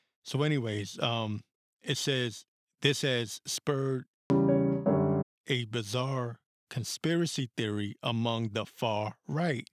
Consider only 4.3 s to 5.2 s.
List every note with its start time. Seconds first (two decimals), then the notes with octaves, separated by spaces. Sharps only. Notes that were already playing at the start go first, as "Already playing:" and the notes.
Already playing: E2 C#3 G3 C#4
4.49 C#5
4.86 F#2 D3 G3 C#4 C#5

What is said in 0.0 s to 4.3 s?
So, anyways, um, it says this has spurred